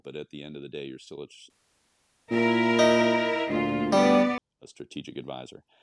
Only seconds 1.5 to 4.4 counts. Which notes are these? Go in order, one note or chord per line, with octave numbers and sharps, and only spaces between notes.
A#2 E4 A#4
D#4
D2 A#2 F4
G3 B3 D5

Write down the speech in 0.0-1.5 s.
but at the end of the day, you're still a,